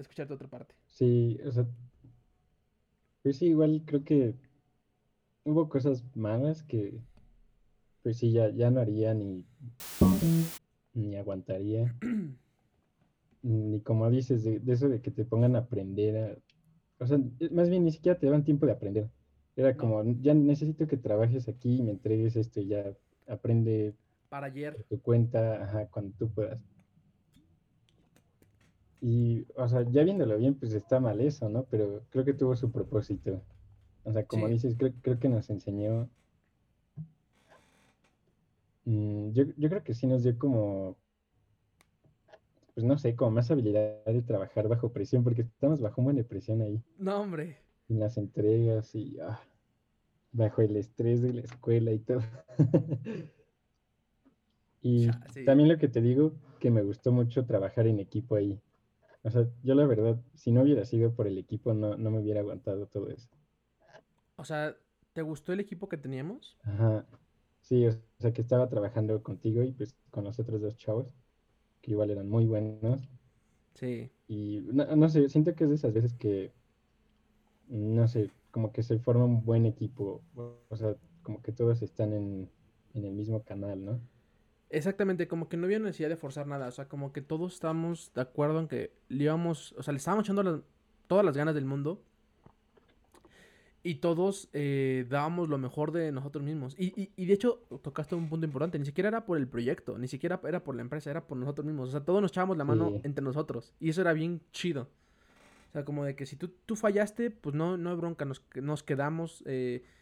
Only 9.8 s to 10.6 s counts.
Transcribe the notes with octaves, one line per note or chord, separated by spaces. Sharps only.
F#2
G3
E3